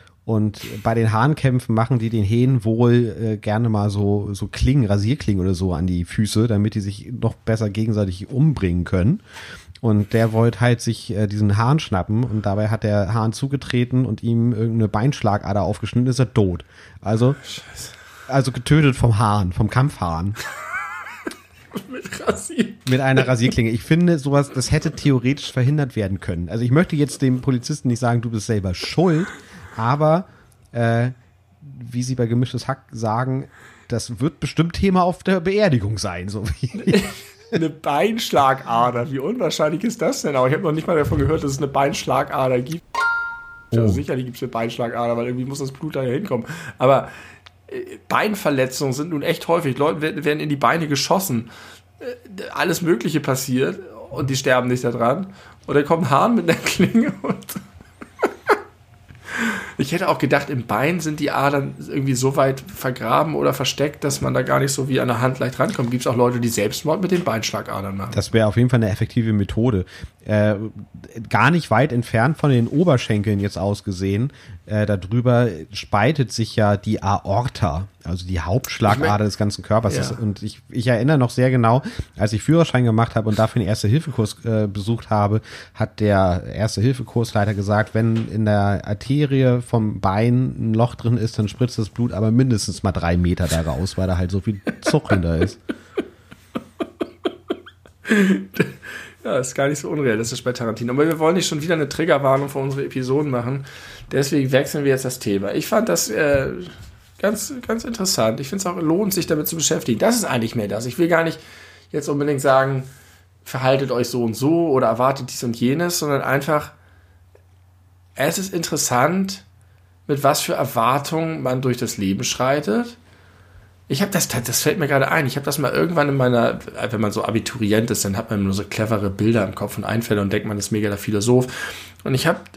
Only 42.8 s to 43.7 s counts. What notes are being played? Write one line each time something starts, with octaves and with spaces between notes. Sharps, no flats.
A#5 C6 F6